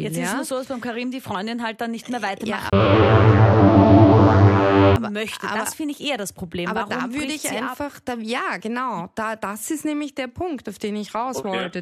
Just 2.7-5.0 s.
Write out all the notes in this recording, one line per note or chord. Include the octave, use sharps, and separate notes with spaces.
G2
A2
G2
A2
G2
A2
G2
A2
G2
A2
G2
A2
G2
A2
G2
A2
G2
A2
G2
A2
G2
A2
G2